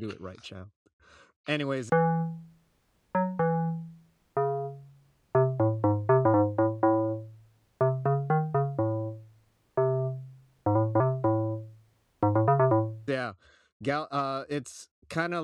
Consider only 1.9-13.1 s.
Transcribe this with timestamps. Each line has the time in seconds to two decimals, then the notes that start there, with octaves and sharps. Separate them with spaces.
1.92 E3
3.15 F#3
3.39 E3
4.37 C#3
5.35 C3
5.60 A2
5.84 G#2
6.09 C3
6.25 A2
6.34 G#2
6.58 A2
6.83 A2
7.81 C3
8.06 C#3
8.30 D#3
8.55 C#3
8.79 A2
9.77 C3
10.66 G#2
10.75 A2
10.95 A2
11.00 C3
11.24 A2
12.23 G#2
12.35 A2
12.48 C#3
12.60 C3
12.71 A2